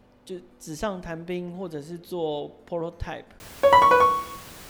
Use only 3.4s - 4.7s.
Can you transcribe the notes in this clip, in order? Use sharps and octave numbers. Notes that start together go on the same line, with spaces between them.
C#5
B5
C#6
B4
C#6